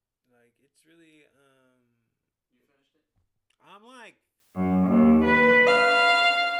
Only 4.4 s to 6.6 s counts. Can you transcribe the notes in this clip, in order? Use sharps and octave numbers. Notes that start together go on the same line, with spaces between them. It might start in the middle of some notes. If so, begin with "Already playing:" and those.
F#2
D#2
B4
F5